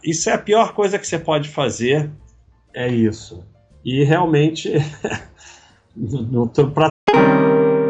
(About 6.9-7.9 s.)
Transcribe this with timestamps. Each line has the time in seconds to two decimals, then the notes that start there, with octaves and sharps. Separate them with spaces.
7.08 G#4
7.13 C3 D#3 G3 C#4 A#4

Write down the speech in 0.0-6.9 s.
isso é a pior coisa que você pode fazer, é isso. E realmente, para